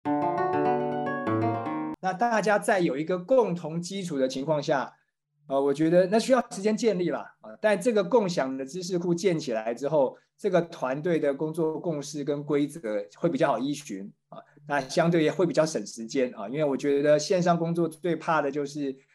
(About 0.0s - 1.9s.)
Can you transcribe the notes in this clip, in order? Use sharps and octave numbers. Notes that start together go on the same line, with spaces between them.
D3
F3
F#4
D3
B3
F#5
F#5
C#5
A2
A#3
C4
D#3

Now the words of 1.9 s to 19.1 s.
那大家在有一个共同基础的情况下。呃，我觉得那需要时间建立了啊，但这个共享的知识库建起来之后，这个团队的工作共识跟规则会比较好依循啊，那相对也会比较省时间啊，因为我觉得线上工作最怕的就是